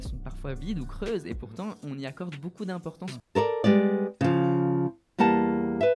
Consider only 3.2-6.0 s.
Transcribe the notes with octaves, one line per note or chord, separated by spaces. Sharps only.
A4 A#4 C#5 D5
G3 G#3 B3 D5
C#3 F3
E2 G3 A#3 F#5 A5
B4 E5